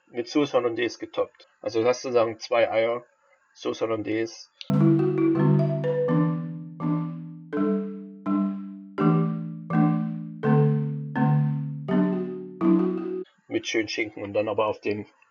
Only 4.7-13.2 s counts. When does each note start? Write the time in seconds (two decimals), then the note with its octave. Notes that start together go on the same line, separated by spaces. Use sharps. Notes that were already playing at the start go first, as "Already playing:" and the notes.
Already playing: D3 G3 C4
4.81 E4
4.99 F#4
5.18 E4
5.35 D3 G3 C4 F#4
5.59 E5
5.84 B4
6.08 E3 B3 D4
6.80 E3 B3 D4
7.53 G3 D4 A4
8.26 G3 D4
8.98 E3 A3 D4 G4
9.70 E3 A3 D4
10.43 D3 A3 C4 A4
11.16 D3 A3 C4
11.88 F#3 B3 D4 G4
12.13 F#4
12.61 F#3 B3 D4 E4
12.79 F#4
12.98 F#4